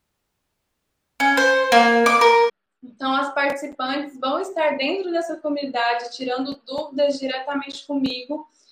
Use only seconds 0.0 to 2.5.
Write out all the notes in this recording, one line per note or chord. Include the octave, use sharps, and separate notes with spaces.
C#4
C5
A#3
D6
A#4